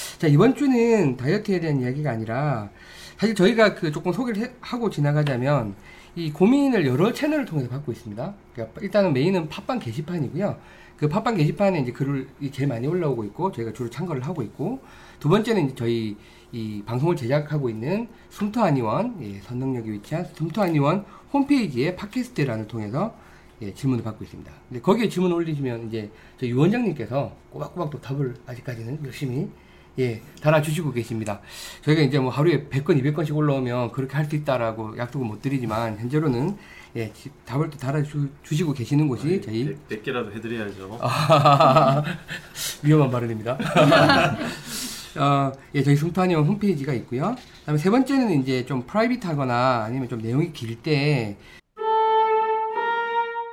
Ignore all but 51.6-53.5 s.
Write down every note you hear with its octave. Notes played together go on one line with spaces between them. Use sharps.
A4
A#4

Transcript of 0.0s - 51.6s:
자, 이번 주는 다이어트에 대한 이야기가 아니라 사실 저희가 그 조금 소개를 해, 하고 지나가자면 이 고민을 여러 채널을 통해서 받고 있습니다. 그러니까 일단은 메인은 팟빵 게시판이고요. 그 팟빵 게시판에 이제 글을 제일 많이 올라오고 있고 저희가 주로 참고를 하고 있고 두 번째는 저희 이 방송을 제작하고 있는 숨토아니원 예, 선능력에 위치한 숨토아니원 홈페이지에 팟캐스트란을 통해서 예, 질문을 받고 있습니다. 근데 거기에 질문 올리시면 이제 저희 유원장님께서 꼬박꼬박 또 답을 아직까지는 열심히 예, 달아주시고 계십니다. 저희가 이제 뭐 하루에 100건, 200건씩 올라오면 그렇게 할 수 있다라고 약속은 못 드리지만, 현재로는 예, 답을 또 달아주시고 계시는 곳이 아니, 저희. 100, 개라도 해드려야죠. 위험한 발언입니다. 어, 예, 저희 승탄형 홈페이지가 있고요. 그다음에 세 번째는 이제 좀 프라이빗하거나 아니면 좀 내용이 길때